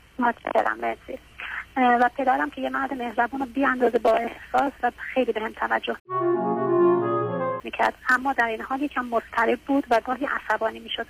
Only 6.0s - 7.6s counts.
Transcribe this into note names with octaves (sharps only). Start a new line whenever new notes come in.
C3 F#4
F4
F#3 A#3 C#4 F#4
G#4
C3 F#4
F4
F#3 A#3 C#4 F4
F#4
A#2 G#4
F3 C4
C#5
C5